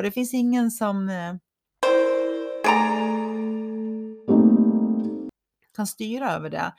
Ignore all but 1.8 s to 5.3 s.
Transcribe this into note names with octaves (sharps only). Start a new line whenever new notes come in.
E4 A#4 C5 D5
A3 G#4 A4 D5 A#5
G3 A3 A#3 C4 D#4